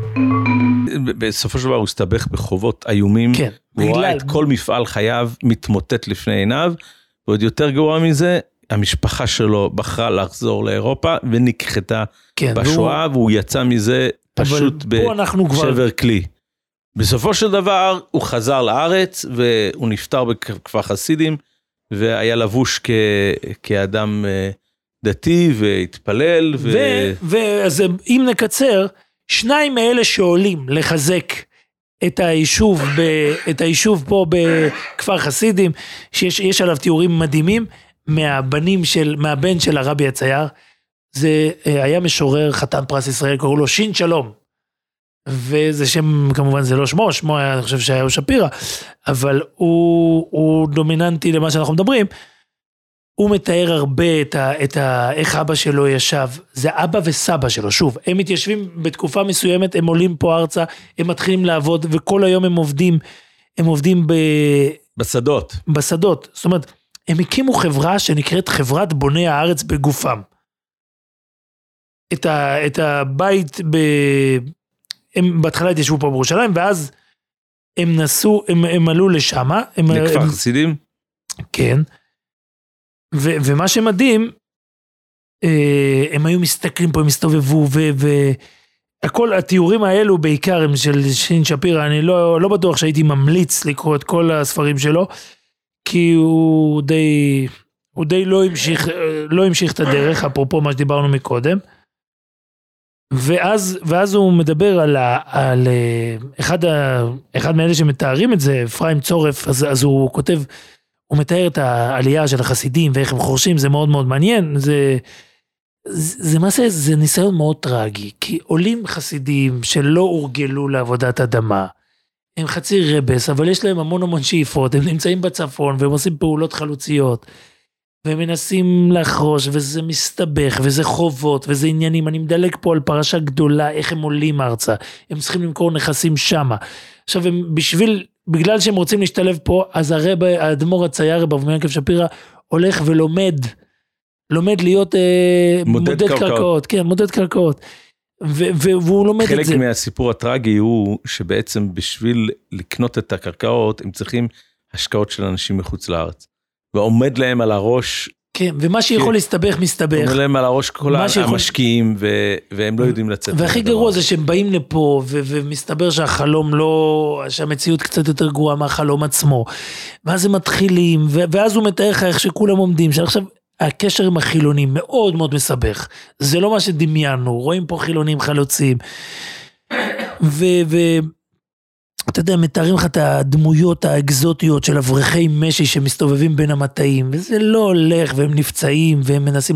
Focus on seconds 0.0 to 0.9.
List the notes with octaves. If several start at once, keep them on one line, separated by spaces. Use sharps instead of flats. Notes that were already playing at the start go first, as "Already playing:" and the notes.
Already playing: A2
C4
A2
B3
B3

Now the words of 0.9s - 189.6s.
בסופו של דבר הוא הסתבך בחובות איומים. כן, הוא ראה את כל מפעל חייו מתמוטט לפני עיניו, ועוד יותר גרוע מזה, המשפחה שלו בחרה לחזור לאירופה ונכחתה כן, והוא- בשואה, והוא יצא מזה פשוט כבר, בשבר כלי. בסופו של דבר הוא חזר לארץ והוא נפטר בכפר חסידים והיה לבוש כ... כאדם אה, דתי והתפלל. ו... ו- ואז אם נקצר, שניים מאלה שעולים לחזק את היישוב, ב, את היישוב פה בכפר חסידים, שיש יש עליו תיאורים מדהימים, מהבנים של, מהבן של הרבי הצייר, זה אה, היה משורר חתן פרס ישראל, קראו לו שין שלום. וזה שם, כמובן זה לא שמו, שמו היה, אני חושב שהיה שפירא, אבל הוא, הוא דומיננטי למה שאנחנו מדברים. הוא מתאר הרבה את ה, את ה... איך אבא שלו ישב, זה אבא וסבא שלו, שוב, הם מתיישבים בתקופה מסוימת, הם עולים פה ארצה, הם מתחילים לעבוד, וכל היום הם עובדים, הם עובדים ב, בשדות. בשדות, זאת אומרת, הם הקימו חברה שנקראת חברת בוני הארץ בגופם. את, ה, את הבית, ב, הם בהתחלה התיישבו פה בירושלים, ואז הם נסעו, הם, הם עלו לשמה, הם, לכפר הם, חסידים? כן. ו- ומה שמדהים, אה, הם היו מסתכלים פה, הם הסתובבו, והכל, התיאורים האלו בעיקר הם של שין שפירא, אני לא, לא בטוח שהייתי ממליץ לקרוא את כל הספרים שלו, כי הוא די, הוא די לא המשיך, לא המשיך את הדרך, אפרופו מה שדיברנו מקודם. ואז, ואז הוא מדבר על, ה, על אה, אחד, ה, אחד מאלה שמתארים את זה, אפרים צורף, אז, אז הוא כותב, הוא מתאר את העלייה של החסידים ואיך הם חורשים, זה מאוד מאוד מעניין, זה, זה, זה מעשה, זה ניסיון מאוד טרגי, כי עולים חסידים שלא הורגלו לעבודת אדמה, הם חצי רבס, אבל יש להם המון המון שאיפות, הם נמצאים בצפון והם עושים פעולות חלוציות, ומנסים לחרוש, וזה מסתבך, וזה חובות, וזה עניינים. אני מדלג פה על פרשה גדולה, איך הם עולים ארצה. הם צריכים למכור נכסים שמה. עכשיו, הם בשביל, בגלל שהם רוצים להשתלב פה, אז הרב, האדמו"ר הצייר, רב יעקב שפירא, הולך ולומד, לומד להיות אה, מודד מודד קרקעות. קרקעות. כן, מודד קרקעות. והוא לומד את חלק זה. מהסיפור הטרגי הוא שבעצם בשביל לקנות את הקרקעות הם צריכים השקעות של אנשים מחוץ לארץ. ועומד להם על הראש, כן, ומה שיכול כן. להסתבך מסתבך. עומד להם על הראש כל שיכול- המשקיעים ו- והם לא יודעים לצאת. והכי גרוע. זה שהם באים לפה ו- ומסתבר שהחלום לא, שהמציאות קצת יותר גרועה מהחלום עצמו. ואז הם מתחילים, ו- ואז הוא מתאר לך איך שכולם עומדים. שעכשיו, הקשר עם החילונים מאוד מאוד מסבך. זה לא מה שדמיינו, רואים פה חילונים חלוצים. ואתה יודע, מתארים לך את הדמויות האקזוטיות של אברכי משי שמסתובבים בין המטעים, וזה לא הולך, והם נפצעים, והם מנסים